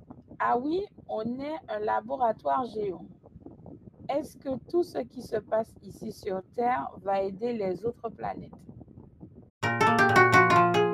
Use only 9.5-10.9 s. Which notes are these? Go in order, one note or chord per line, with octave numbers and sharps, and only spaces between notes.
A#2 A#4
A4
A#3
G4
A#2
F#4
F3 F#4
F4
F3
G#4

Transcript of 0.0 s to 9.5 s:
Ah oui, on est un laboratoire géant. Est-ce que tout ce qui se passe ici sur Terre va aider les autres planètes?